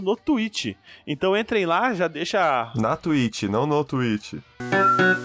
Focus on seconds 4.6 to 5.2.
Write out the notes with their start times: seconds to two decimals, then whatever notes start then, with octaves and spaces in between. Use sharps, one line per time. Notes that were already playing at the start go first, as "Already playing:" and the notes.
Already playing: B2
4.72 G3
4.99 F#3